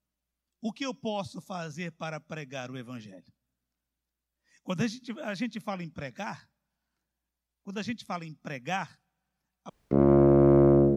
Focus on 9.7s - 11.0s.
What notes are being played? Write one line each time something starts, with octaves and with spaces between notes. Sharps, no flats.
C#2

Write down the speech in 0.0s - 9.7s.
o que eu posso fazer para pregar o Evangelho? Quando a gente, a gente fala em pregar, quando a gente fala em pregar, a